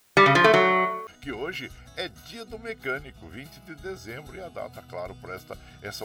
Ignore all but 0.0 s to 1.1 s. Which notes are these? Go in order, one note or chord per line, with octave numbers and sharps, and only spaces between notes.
G3
C#3
F3
A3
F#3